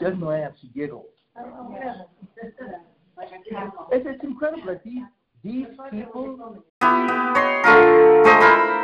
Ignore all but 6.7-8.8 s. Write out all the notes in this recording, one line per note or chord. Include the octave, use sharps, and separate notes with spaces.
B3 E4 G4
B3
C#5 D#5 C6
D3 A3 F4 A#4
G#3 A3 C5 D#5
E4 A#4 C5 B5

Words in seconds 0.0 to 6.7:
doesn't laugh, she giggles. Like a. It's, it's incredible that these, these people